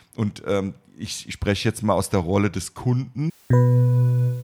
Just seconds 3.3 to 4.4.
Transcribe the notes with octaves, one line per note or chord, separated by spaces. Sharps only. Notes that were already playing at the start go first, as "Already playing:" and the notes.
B2 B4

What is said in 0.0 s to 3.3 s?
Und ähm, ich, ich spreche jetzt mal aus der Rolle des Kunden.